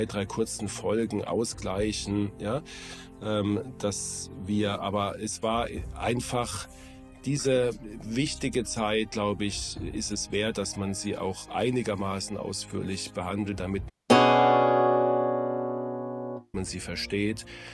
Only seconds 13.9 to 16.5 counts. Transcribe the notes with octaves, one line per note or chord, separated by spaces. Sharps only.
B2 C#4 D4 F#4 G#4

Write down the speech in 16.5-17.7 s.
man sie versteht.